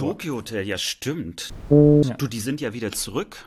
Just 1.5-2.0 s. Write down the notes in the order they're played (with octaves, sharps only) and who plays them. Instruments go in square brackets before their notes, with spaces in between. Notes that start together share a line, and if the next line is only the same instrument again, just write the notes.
[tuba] D3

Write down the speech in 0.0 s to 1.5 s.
Ach, Tokyo Hotel, ja stimmt.